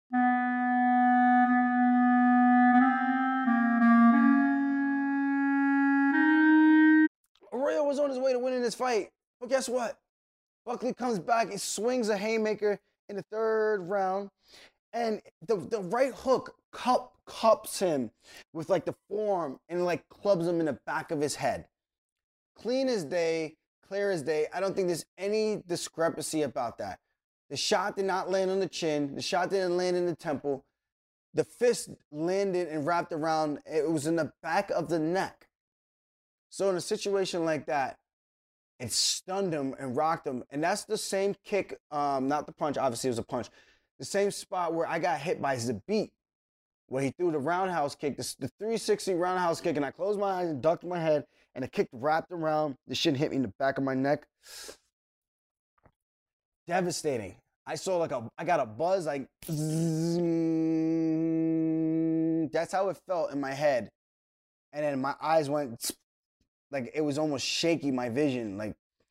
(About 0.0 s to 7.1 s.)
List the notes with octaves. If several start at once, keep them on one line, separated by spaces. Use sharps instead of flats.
B3
B3
B3
C4
A#3
A#3
C#4
D#4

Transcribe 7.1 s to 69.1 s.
Arroyo was on his way to winning this fight. But guess what? Buckley comes back, he swings a haymaker in the third round, and the, the right hook cup, cups him with like the forearm and like clubs him in the back of his head. clean as day, clear as day. I don't think there's any discrepancy about that. The shot did not land on the chin. The shot didn't land in the temple. The fist landed and wrapped around. It was in the back of the neck. So in a situation like that, it stunned him and rocked him. And that's the same kick, um, not the punch, obviously it was a punch. The same spot where I got hit by Zabit, where he threw the roundhouse kick, the, the 360 roundhouse kick, and I closed my eyes and ducked my head, and the kick wrapped around. The shit hit me in the back of my neck. Devastating. I saw like a, I got a buzz, like, that's how it felt in my head. And then my eyes went like it was almost shaky my vision like